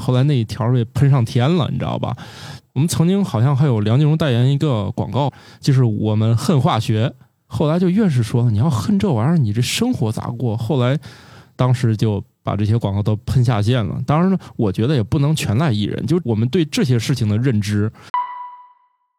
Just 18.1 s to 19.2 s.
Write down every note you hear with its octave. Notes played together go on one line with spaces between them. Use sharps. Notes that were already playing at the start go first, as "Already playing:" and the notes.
B5